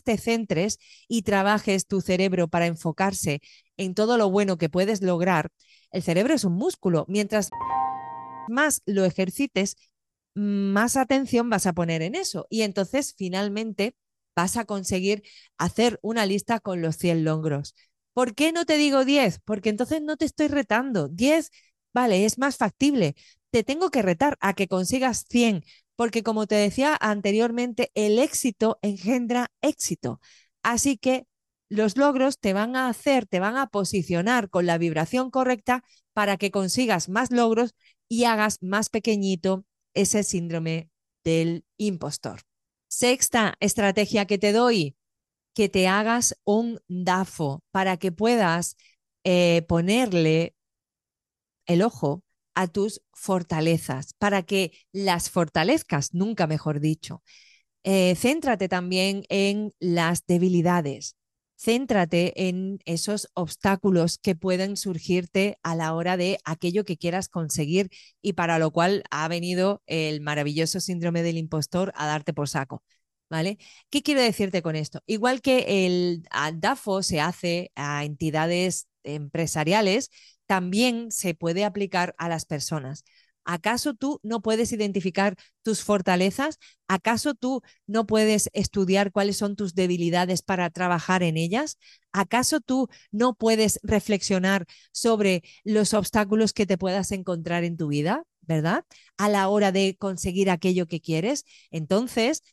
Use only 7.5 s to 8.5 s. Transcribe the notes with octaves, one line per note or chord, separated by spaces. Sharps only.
A#5
C6
G5 A#5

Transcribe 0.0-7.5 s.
te centres y trabajes tu cerebro para enfocarse en todo lo bueno que puedes lograr, el cerebro es un músculo. Mientras